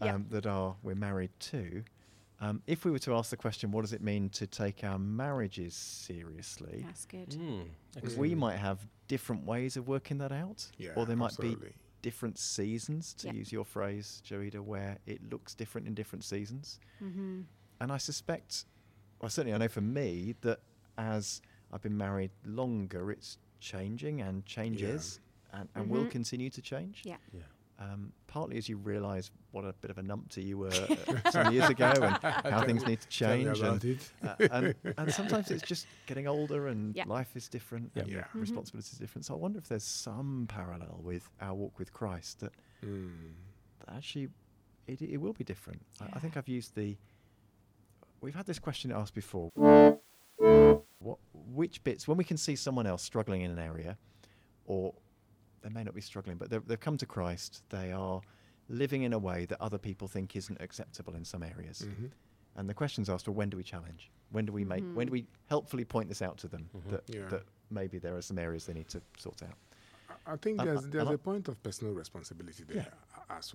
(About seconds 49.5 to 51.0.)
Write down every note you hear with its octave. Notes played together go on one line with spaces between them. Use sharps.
D3 A3 D4
D2 D3 A3 E4 A4